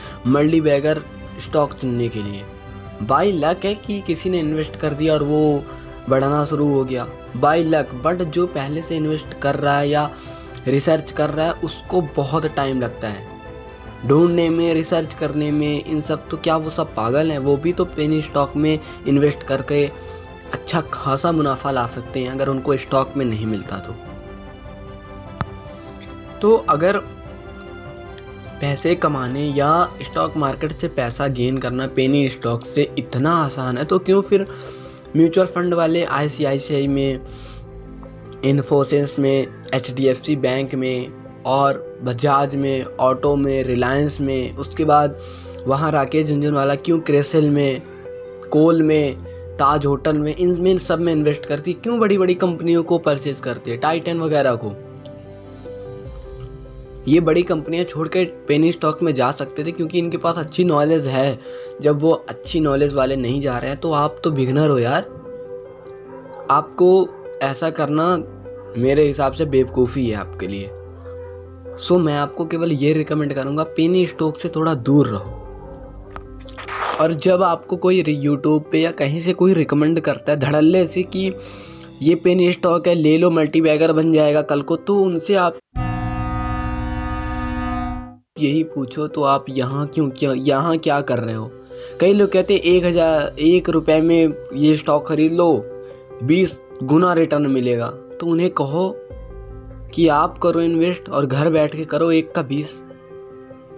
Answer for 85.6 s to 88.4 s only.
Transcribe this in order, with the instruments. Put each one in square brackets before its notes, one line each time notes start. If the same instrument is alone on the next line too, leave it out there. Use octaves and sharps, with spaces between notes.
[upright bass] D1 A#1 [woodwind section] G#2 B3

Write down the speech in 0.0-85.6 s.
मल्टी स्टॉक चुनने के लिए। बाई लक है कि किसी ने इन्वेस्ट कर दिया और वो बढ़ना शुरू हो गया। बाई लक बट जो पहले से इन्वेस्ट कर रहा है या रिसर्च कर रहा है, उसको बहुत टाइम लगता है। ढूँढने में, रिसर्च करने में, इन सब तो क्या वो सब पागल हैं? वो भी तो पेनी स्टॉक में इन्वेस्ट करके अच्छा खासा मुनाफा ला सकते हैं, अगर उनको स्टॉक में नहीं मिलता तो। तो अगर पैसे कमाने या स्टॉक मार्केट से पैसा गेन करना, पेनी स्टॉक से इतना आसान है तो क्यों फिर म्यूचुअल फंड वाले आईसीआईसीआई में इन्फोसिस में HDFC बैंक में और बजाज में, ऑटो में, रिलायंस में, उसके बाद वहाँ राकेश झुंझुनवाला क्यों क्रेसल में, कोल में, ताज होटल में, इन में सब में इन्वेस्ट करती, क्यों बड़ी बड़ी कंपनियों को परचेज करती है टाइटन वगैरह को? ये बड़ी कंपनियाँ छोड़ के पेनी स्टॉक में जा सकते थे, क्योंकि इनके पास अच्छी नॉलेज है। जब वो अच्छी नॉलेज वाले नहीं जा रहे हैं तो आप तो बिगनर हो यार। आपको ऐसा करना मेरे हिसाब से बेवकूफ़ी है आपके लिए। सो so, मैं आपको केवल ये रिकमेंड करूँगा पेनी स्टॉक से थोड़ा दूर रहो। और जब आपको कोई यूट्यूब पे या कहीं से कोई रिकमेंड करता है धड़ल्ले से कि ये पेनी स्टॉक है ले लो मल्टी बैगर बन जाएगा कल को तो उनसे आप